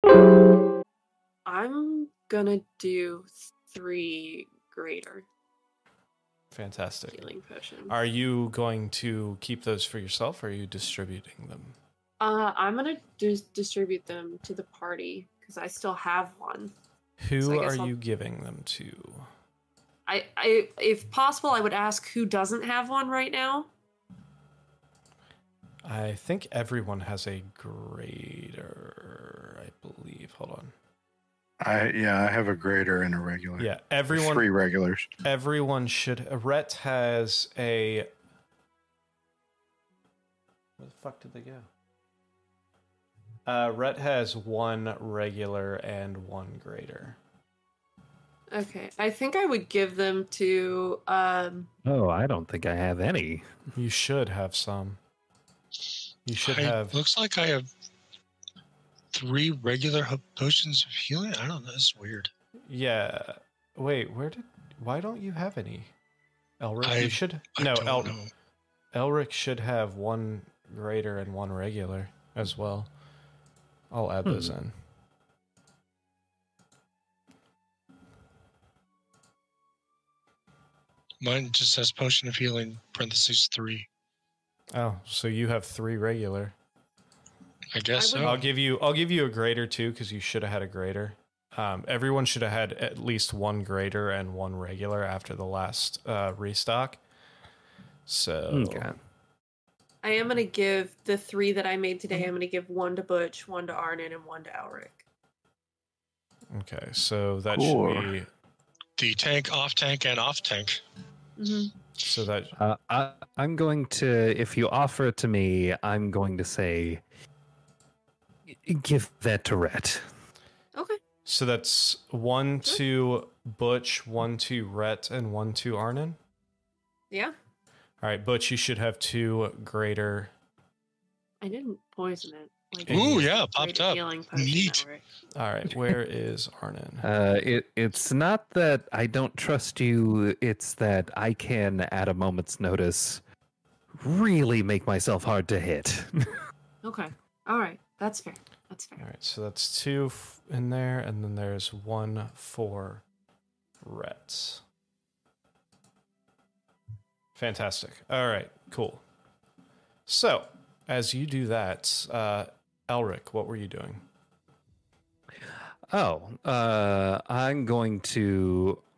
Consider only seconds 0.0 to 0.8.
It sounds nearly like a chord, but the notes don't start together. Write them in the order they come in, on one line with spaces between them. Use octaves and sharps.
G#4 G4 C5 E4 F#3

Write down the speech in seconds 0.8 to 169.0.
I'm gonna do three greater fantastic. healing potions. are you going to keep those for yourself or are you distributing them? Uh, I'm gonna just distribute them to the party because I still have one. who So are I'll- you giving them to I, I, if possible, I would ask who doesn't have one right now. i think everyone has a greater i believe hold on I yeah, I have a greater and a regular. yeah everyone Three regulars. everyone should. Rhett has a. Where the fuck did they go? Uh, Rhett has one regular and one greater. Okay, I think I would give them to. Um, Oh, I don't think I have any. You should have some. You should I- have. Looks like I have three regular potions of healing. I don't know. That's weird. Yeah. Wait, where did? Why don't you have any? Elric, I- you should. I no, El, know. Elric should have one greater and one regular as well. I'll add those in. Mine just says potion of healing, parentheses three. Oh, so you have three regular. I guess I so. I'll give you I'll give you a greater too because you should have had a greater. Um, everyone should have had at least one greater and one regular after the last uh, restock. So Okay. I am gonna give the three that I made today. I'm gonna give one to Butch, one to Arnon, and one to Alric. okay, so that Cool. should be the tank, off tank, and off tank. Mm-hmm. so that Uh, I, I'm going to, if you offer it to me, I'm going to say, give that to Rhett. Okay. so that's one to Butch, one to Rhett, and one to Arnon. Yeah. All right, Butch, you should have two greater. I didn't poison it. Like, Ooh, yeah, popped up. Neat. All right, where is Arnon? Uh, it, it's not that I don't trust you, it's that I can, at a moment's notice, really make myself hard to hit. Okay. All right. That's fair. That's fair. All right, so that's two f- in there, and then there's one for Rhett. Fantastic. All right, cool. So, as you do that, uh, Elric, what were you doing? Oh, uh, I'm going to,